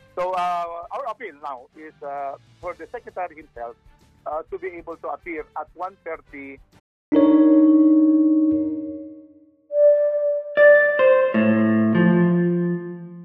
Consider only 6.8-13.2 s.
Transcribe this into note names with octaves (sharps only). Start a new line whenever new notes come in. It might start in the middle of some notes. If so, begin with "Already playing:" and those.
D4 D#4 A#4 C#5
D5
D5
C5
A2
F3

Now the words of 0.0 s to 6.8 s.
So uh, our appeal now is uh, for the Secretary himself uh, to be able to appear at 1.30